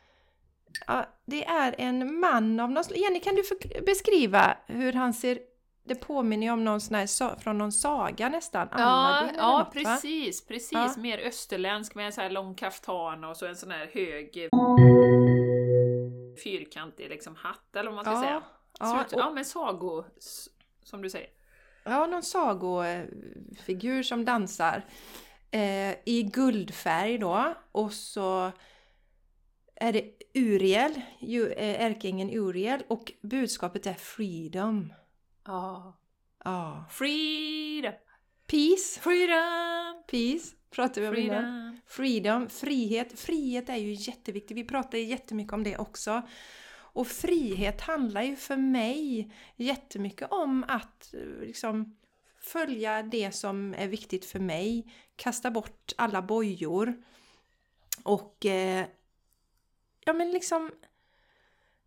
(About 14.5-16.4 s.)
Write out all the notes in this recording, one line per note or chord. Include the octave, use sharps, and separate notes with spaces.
B3
B2
B2
B2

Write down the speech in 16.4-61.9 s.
fyrkantig liksom hatt eller vad man ska Ja, säga. ja, och- ja, men sago, som du säger. Ja, någon sagofigur som dansar. Eh, I guldfärg då. Och så är det Uriel, eh, ärkeängeln Uriel. Och budskapet är freedom. Ja. Ja. Freedom! Peace. Freedom! Peace pratade vi om innan. Freedom! Freedom, frihet. Frihet är ju jätteviktigt. Vi pratar jättemycket om det också. Och frihet handlar ju för mig jättemycket om att eh, liksom följa det som är viktigt för mig. Kasta bort alla bojor. Och eh, ja men liksom